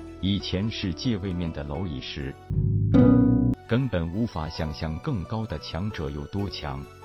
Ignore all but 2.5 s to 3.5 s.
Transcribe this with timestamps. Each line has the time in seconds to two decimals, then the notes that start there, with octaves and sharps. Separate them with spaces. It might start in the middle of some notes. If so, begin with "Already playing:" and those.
Already playing: G#1 F#2 C#3
2.94 B1 A#2 B3 C#4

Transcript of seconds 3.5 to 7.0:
根本无法想象更高的强者有多强。